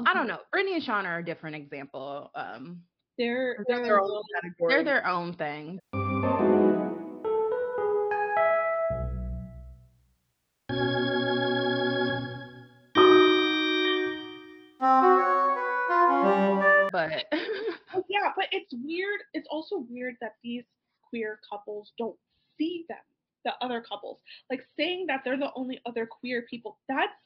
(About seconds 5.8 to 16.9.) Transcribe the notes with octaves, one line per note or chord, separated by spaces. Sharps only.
G2 C4 D6
A#3 C4 C5 C#5 D#5 A5
F#3 G#3 B3 D#4 E4 F#4
A4
B4
G#4
G#5
E5
B1
B2 C#4 G#6
D#4 F#4 D6 D#6 G6 A#6
C4
F#4
C#5
B4
F4
C#4
G3
D5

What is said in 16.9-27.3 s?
but Oh, yeah, but it's weird. It's also weird that these queer couples don't see them, the other couples. Like saying that they're the only other queer people, that's